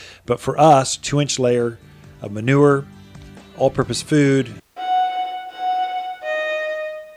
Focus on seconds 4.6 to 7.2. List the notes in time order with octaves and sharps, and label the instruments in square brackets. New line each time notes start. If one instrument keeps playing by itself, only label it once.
[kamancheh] F#5
F#5
D#5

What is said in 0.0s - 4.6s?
But for us, two inch layer of manure, all-purpose food.